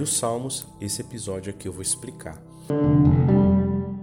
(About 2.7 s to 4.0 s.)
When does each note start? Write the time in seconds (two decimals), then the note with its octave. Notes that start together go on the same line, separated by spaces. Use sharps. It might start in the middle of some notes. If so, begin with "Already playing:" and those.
Already playing: D3
2.84 F1
3.05 F1
3.28 G3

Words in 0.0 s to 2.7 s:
os Salmos, esse episódio aqui eu vou explicar.